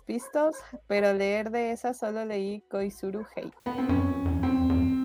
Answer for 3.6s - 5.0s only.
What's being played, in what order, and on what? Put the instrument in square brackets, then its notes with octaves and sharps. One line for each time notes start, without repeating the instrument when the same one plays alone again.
[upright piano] B3
C4
[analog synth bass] F#2 [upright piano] C#4
[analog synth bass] F2
F2
F#2
[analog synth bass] F2 [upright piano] C4
[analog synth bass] E2
E2
F#2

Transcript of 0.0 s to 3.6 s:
Pistols, pero leer de esas solo leí Koizuru Hei,